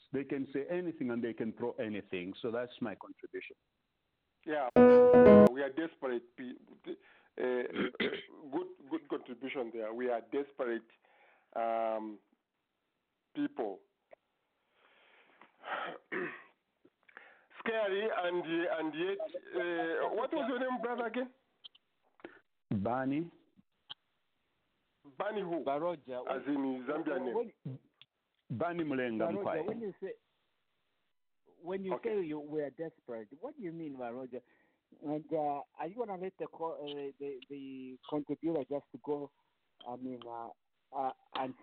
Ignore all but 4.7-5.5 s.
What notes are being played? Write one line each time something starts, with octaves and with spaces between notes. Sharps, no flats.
B3
B3
G#3